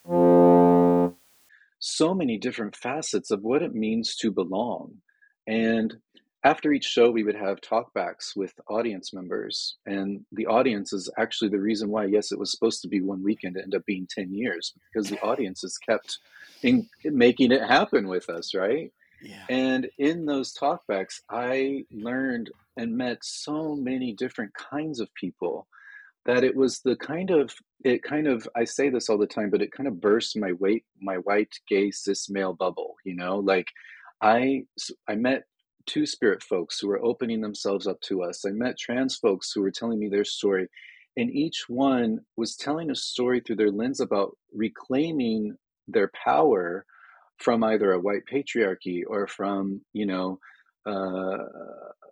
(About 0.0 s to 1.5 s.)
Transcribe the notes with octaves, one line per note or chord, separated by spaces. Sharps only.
F2 F3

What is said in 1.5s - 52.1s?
so many different facets of what it means to belong. And after each show, we would have talkbacks with audience members. And the audience is actually the reason why, yes, it was supposed to be one weekend, it ended up being 10 years because the audiences kept in, making it happen with us, right? And in those talkbacks, I learned and met so many different kinds of people that it was the kind of it kind of I say this all the time, but it kind of burst my weight my white gay cis male bubble. You know, like I I met two spirit folks who were opening themselves up to us. I met trans folks who were telling me their story, and each one was telling a story through their lens about reclaiming their power from either a white patriarchy or from you know uh,